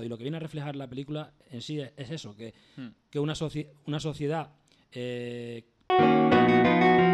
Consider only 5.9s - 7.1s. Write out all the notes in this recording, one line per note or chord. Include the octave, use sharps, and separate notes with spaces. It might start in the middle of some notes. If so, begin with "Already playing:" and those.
Already playing: F#4
D#3 A#3 C#4
A#2 F3 B3 D#4 F#4
F#4
F3 B3 D#4 F4
F#4
F3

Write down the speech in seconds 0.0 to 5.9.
Y lo que viene a reflejar la película en sí es, es eso, que, que una, soci- una sociedad eh,